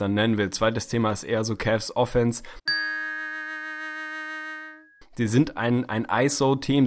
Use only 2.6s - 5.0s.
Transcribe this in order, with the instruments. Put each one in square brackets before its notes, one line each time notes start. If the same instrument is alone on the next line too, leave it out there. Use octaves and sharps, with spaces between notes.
[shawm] D#4 [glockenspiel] G#6